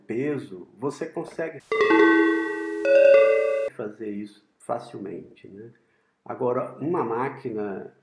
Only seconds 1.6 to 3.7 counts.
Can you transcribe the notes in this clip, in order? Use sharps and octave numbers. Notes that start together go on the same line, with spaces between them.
A4
G#4
E4
G#4
C#5
D5
C#5
A4